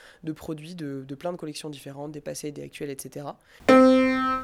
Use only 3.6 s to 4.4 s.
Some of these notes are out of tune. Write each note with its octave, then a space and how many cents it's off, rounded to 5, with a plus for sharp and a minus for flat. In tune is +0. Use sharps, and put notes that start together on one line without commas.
C4 -15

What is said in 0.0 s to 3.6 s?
de produits de, plein de collections différentes, des passés, des actuels, etc.